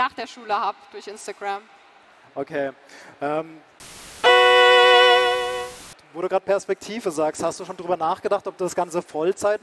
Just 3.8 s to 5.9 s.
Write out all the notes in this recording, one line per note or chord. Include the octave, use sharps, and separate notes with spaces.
F#4 B4